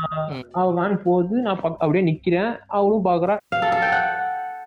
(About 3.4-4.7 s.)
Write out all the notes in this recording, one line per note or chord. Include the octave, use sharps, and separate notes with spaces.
F5
A4
A4
G5
F#5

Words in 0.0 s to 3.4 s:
அவ வேன் போகுது. நான் அப்படியே நிக்கிறேன். அவளும் பாக்குறா.